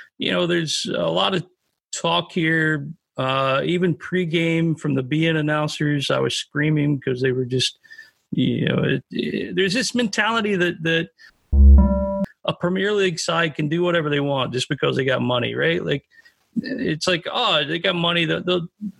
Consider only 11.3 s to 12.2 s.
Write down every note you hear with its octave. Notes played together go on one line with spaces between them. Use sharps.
C#2
G3